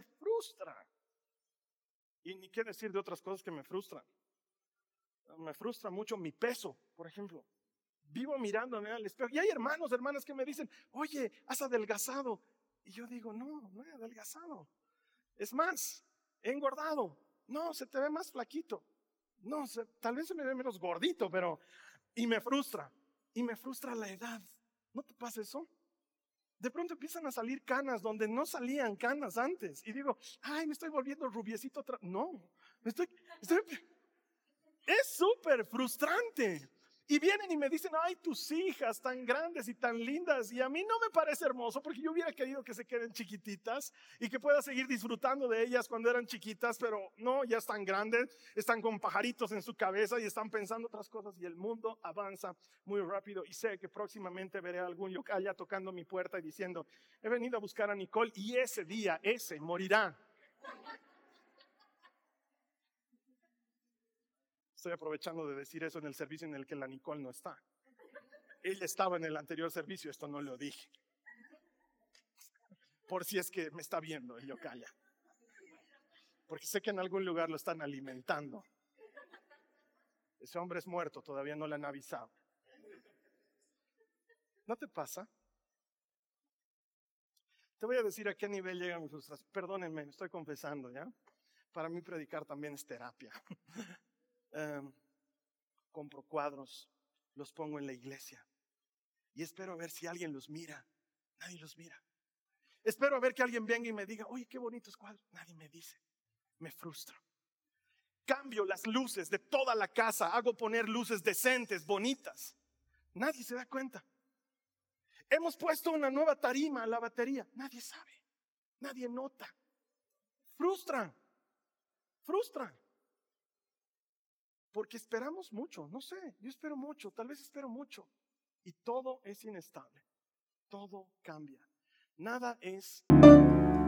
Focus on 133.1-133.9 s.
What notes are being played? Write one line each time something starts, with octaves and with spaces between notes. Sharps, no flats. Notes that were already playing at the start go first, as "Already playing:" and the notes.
Already playing: D2 D3 F3 C4 D#4
D4 D5